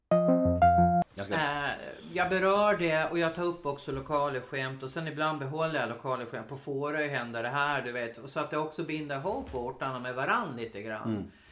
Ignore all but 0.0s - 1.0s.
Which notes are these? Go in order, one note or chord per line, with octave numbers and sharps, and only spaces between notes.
F3 D#5
C4
F2
F2 F5
F3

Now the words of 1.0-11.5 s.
Ganska... Eh, jag berör det och jag tar upp också lokala skämt och sen ibland behåller jag lokala skämt. På Fårö händer det här, du vet. Så att det också binder ihop ortarna med varann lite grann.